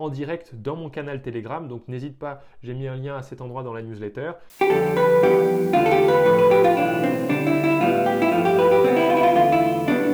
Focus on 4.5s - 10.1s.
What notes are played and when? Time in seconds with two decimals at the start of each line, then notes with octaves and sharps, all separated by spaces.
4.61 G4
4.70 F2 D3 G3 A4
4.97 B4
5.22 F2 E3 G3 B3 G4
5.73 E2 D3 A3 F4
5.86 A4
5.91 G4
6.08 B4
6.25 A2 F3 A3 B4
6.39 B4
6.51 G4
6.64 F4
6.77 B1 A2 E3 D4
7.04 C4
7.29 D2 D3 G3 D4
7.47 E4
7.64 E4
7.80 A2 G3 B3 F4
8.06 G4
8.22 E4
8.32 G2 F3 A3 F4
8.45 G4
8.59 B4
8.71 G4
8.83 D2 C3 G3 B3 C4
8.96 E4
9.10 F4
9.17 E4
9.23 F4
9.35 E2 D3 A3 F4
9.52 E4
9.87 B1 B2 G3 B3 D4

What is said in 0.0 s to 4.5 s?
en direct dans mon canal Telegram, donc n'hésite pas, j'ai mis un lien à cet endroit dans la newsletter.